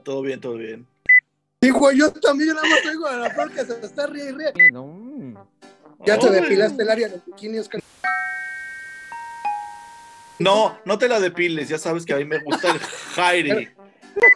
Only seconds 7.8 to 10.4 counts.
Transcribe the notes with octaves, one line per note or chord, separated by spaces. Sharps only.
F#5 D6 E6 G6 A#6 C#7
A#5
G#5